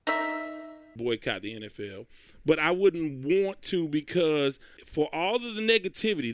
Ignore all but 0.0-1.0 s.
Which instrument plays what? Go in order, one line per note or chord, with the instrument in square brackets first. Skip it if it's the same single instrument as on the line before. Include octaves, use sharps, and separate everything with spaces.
[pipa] D#4 E5